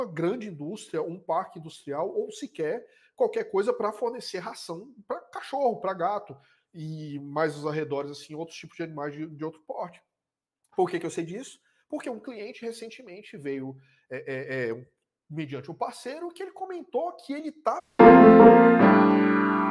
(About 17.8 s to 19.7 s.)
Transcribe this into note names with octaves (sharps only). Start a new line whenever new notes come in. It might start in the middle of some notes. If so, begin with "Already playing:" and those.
F3 A#3 C4 F4
A3
A#3
A2 G3 D4